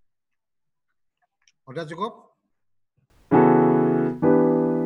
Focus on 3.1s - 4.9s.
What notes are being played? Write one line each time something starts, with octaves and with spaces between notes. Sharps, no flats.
C#3 E3 B3 F#4 A4
E3 B3 D4 G4 B4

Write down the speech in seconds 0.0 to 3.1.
Sudah cukup?